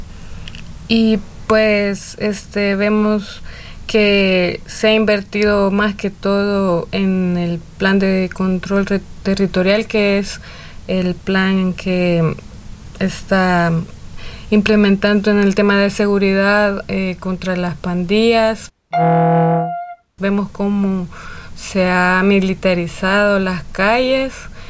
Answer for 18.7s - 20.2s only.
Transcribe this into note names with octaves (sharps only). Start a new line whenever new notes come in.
E3 F5